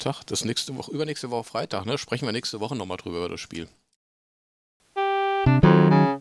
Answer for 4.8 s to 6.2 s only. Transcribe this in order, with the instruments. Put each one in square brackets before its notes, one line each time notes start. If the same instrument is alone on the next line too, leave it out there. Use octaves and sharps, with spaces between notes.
[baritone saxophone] G4
[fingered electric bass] C3 [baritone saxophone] D4
[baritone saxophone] F2 [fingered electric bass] D#3 F#3
[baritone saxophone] C#3